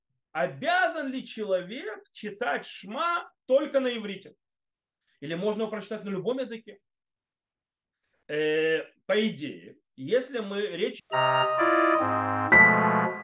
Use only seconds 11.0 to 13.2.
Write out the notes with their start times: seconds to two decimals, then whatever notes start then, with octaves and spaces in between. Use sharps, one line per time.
11.13 C3 D#5 A#5 F6
11.58 E4 F4 D5
12.00 G#2 C4
12.52 B2 F3 G#3 A3 B6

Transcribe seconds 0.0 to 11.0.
Обязан ли человек читать шма только на иврите? Или можно его прочитать на любом языке? Э, по идее, если мы, речь